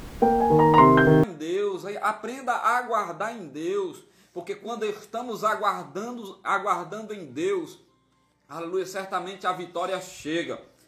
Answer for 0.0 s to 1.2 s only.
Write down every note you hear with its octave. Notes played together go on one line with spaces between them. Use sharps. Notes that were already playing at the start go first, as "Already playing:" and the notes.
A#3 G5
G#5
D#3
A#5
A#5
C3 C6
G6
D#3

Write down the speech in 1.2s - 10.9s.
em Deus, aprenda a aguardar em Deus, porque quando estamos aguardando, aguardando em Deus, aleluia, certamente a vitória chega.